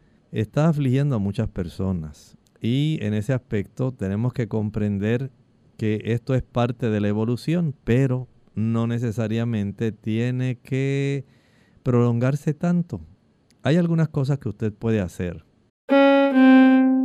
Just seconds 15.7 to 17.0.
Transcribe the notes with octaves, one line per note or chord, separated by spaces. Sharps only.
C#4
C4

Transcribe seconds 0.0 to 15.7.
está afligiendo a muchas personas. Y en ese aspecto tenemos que comprender que esto es parte de la evolución, pero no necesariamente tiene que prolongarse tanto. Hay algunas cosas que usted puede hacer.